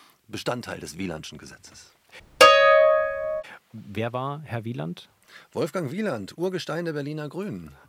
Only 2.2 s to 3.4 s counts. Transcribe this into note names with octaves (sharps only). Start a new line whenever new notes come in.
C#5 D#5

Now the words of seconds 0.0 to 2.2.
Bestandteil des Wielandschen Gesetzes.